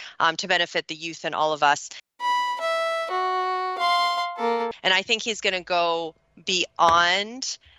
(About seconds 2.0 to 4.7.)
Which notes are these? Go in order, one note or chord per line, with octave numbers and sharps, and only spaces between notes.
B5
E5
F#4
F5 C6
A#3 A4